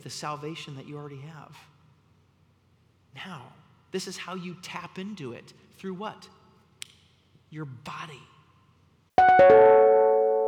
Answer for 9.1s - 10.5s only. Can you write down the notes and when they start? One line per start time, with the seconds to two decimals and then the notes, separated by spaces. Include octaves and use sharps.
9.18 F#5
9.29 F#5
9.39 C#5
9.50 A4